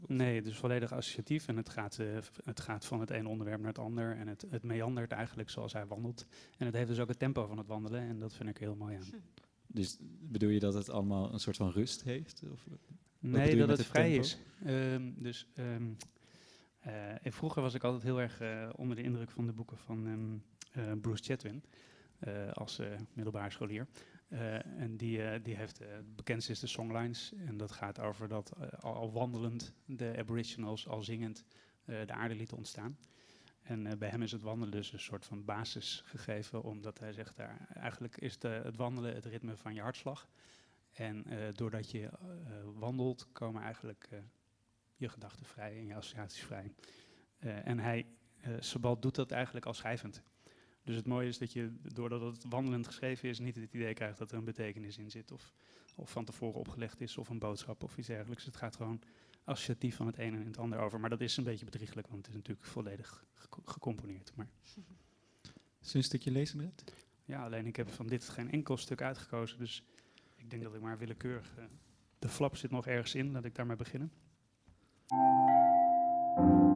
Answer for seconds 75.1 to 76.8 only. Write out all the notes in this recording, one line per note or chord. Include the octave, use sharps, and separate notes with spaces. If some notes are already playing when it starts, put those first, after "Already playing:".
Already playing: C3 E4 G5 A5
F5
G2 F3 C4